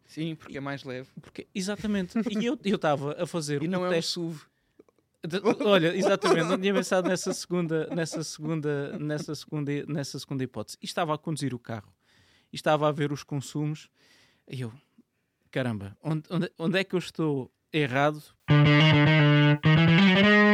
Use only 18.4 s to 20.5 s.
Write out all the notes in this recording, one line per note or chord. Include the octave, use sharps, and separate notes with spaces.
D3
D3
D#3
D3
D#3
D3
D#3
E3
E3
G3
F#3
G3
G#3